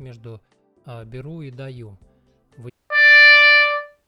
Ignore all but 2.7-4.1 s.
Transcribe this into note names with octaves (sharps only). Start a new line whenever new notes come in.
D5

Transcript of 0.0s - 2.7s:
между э, беру и даю. В